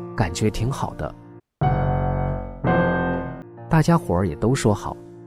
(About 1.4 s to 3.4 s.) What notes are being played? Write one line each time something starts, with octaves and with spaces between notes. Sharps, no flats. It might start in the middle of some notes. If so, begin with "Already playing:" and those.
F#1 F#5
F1 C3 E3 F3 C5 F#5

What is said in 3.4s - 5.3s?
大家伙儿也都说好。